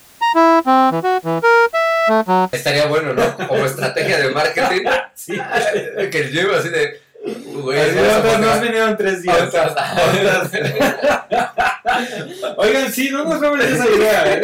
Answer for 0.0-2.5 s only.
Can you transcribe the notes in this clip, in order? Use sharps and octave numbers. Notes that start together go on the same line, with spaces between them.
A#5
E4
C4
E3
F#4
E3
A#4
E5
A3
F#3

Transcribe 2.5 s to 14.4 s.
Estaría bueno, ¿no? Como estrategia de marketing. Sí. que el gym así de, Güey, nos vinieron tres días. Oigan, sí, no nos roben esa idea. ¿eh?